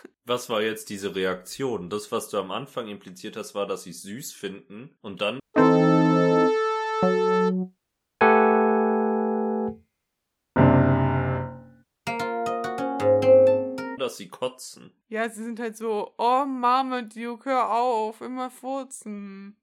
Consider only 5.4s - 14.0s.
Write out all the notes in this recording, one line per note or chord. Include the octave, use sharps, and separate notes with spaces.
E3 C4 D#4 A4
F#3
A3 G4 A4 B4 F#5 G#5
F#1 C3 D4
A#3
F4
D#5
F#4
C#4
G#2
C4
A5
A#4